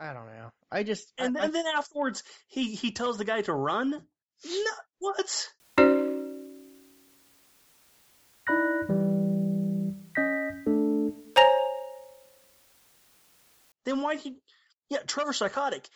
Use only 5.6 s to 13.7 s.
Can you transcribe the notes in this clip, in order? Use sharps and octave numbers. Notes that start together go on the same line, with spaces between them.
C#4 D#4 F#4 C5 D5
D#4 E4 D5 B5 F#6 A#6
E3 G3
C#4 D#5 G6 A#6 B6
A3 D4 A4
C5 C#5 G#5 A#5 A#6 F7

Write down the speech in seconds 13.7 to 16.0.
Then why he? Yeah, Trevor's psychotic.